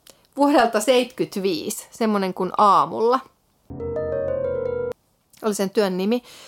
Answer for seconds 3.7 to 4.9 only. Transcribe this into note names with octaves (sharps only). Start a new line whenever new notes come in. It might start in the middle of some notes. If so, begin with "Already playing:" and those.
Already playing: F1 E2 C#3
A#4
D#5
C#5
C5
B4
A#4
B4